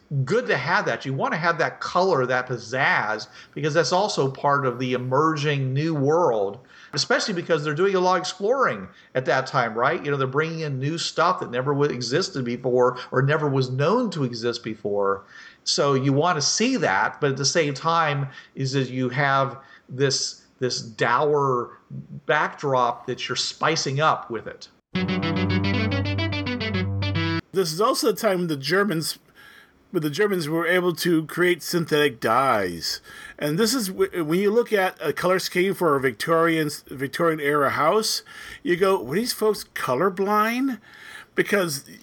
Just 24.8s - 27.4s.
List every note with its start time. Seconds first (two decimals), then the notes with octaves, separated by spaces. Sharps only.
24.95 G2 F#3
25.09 F#3
25.23 E3
25.36 F#3
25.50 F#3
25.64 G3
25.74 B3
25.78 A3
25.92 C#4
26.05 G2 D4
26.19 E4
26.33 D4
26.47 B3
26.61 A3
26.74 F#3
27.02 D4
27.15 E3